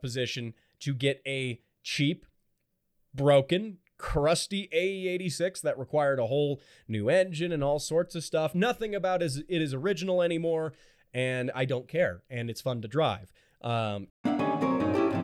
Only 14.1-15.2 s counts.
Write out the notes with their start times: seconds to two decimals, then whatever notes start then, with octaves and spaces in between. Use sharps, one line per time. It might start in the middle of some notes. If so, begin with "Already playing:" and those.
14.25 A#3 D4 E5 F#5
14.39 D3 D#3 G3 C#4 G#5
14.61 C2 F#3 C4 A#4 C#5
14.80 G2 A#2 C#4 D#4
14.94 C#4 E4 G4 A4
15.10 G#2 C3 F3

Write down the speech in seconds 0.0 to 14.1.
position to get a cheap broken, crusty AE86 that required a whole new engine and all sorts of stuff. Nothing about it is original anymore, and I don't care. And it's fun to drive. Um,